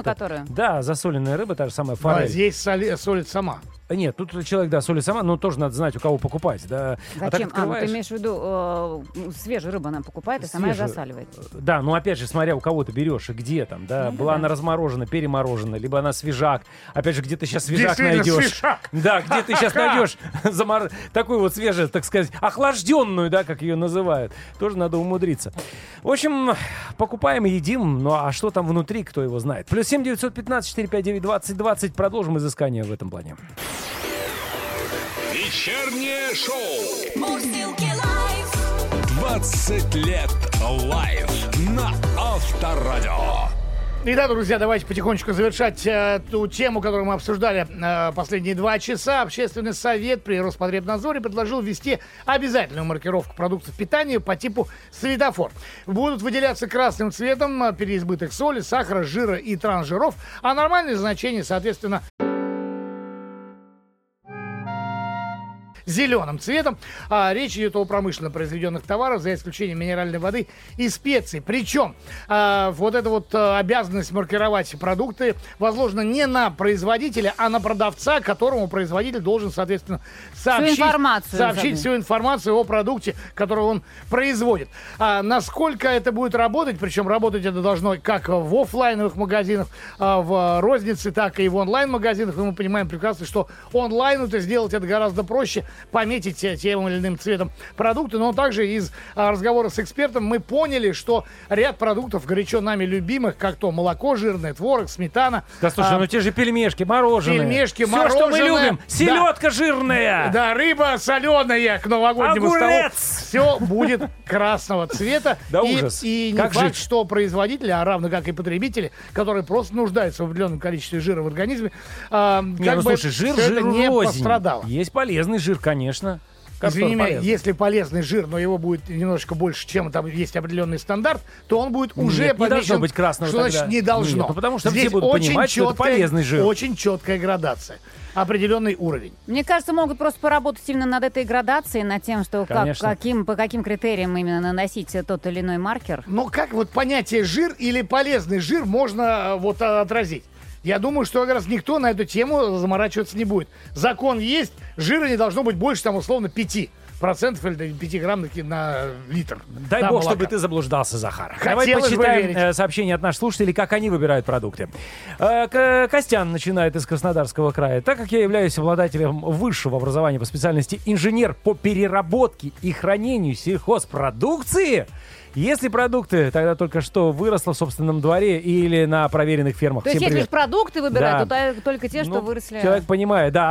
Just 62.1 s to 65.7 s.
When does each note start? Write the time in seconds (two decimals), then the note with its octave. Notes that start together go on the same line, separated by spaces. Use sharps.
62.20 G3 B3 C#4 A4
64.26 A2 C3 G3 G#4 G5
64.66 F5 A#5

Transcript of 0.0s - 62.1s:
которую? Да, засоленная рыба, та же самая А форель. здесь соли- солит сама. Нет, тут человек, да, соли сама, но тоже надо знать, у кого покупать. Да. А так Зачем? А, ну ты открываешь- имеешь в виду, э, свежую рыбу она покупает и сама ее засаливает. Да, ну опять же, смотря у кого ты берешь и где там, да, Ну, была да. она разморожена, переморожена, либо она свежак. Опять же, где ты сейчас свежак найдешь. свежак. Да, где ты сейчас найдешь замор- такую вот свежую, так сказать, охлажденную, да, как ее называют. Тоже надо умудриться. В общем, покупаем и едим, ну а что там внутри, кто его знает. Плюс 7 915 459 20 20. Продолжим изыскание в этом плане. Вечернее шоу. Мурзилки Live. 20 лет live на Авторадио. Итак, друзья, давайте потихонечку завершать э, ту тему, которую мы обсуждали э, последние два часа. Общественный совет при Роспотребнадзоре предложил ввести обязательную маркировку продуктов питания по типу светофор. Будут выделяться красным цветом э, переизбыток соли, сахара, жира и трансжиров, а нормальные значения, соответственно,